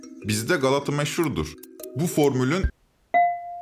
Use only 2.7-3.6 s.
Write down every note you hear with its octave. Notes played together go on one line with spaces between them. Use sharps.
F5